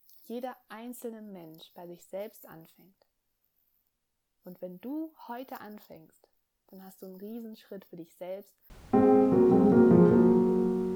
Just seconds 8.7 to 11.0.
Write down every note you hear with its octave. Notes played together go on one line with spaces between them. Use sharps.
G#3 C4
F#3 A#3
G#3 C4
G#3
F#3 A#3
F3 G#3
F#3 A#3